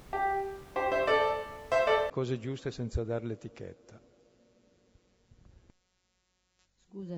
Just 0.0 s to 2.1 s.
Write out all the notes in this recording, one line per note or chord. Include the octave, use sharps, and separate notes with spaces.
G4
G4 C5
C5 E5
A4 D5
C5 E5
A4 D5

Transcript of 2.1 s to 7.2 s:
cose giuste senza dare l'etichetta. Scusa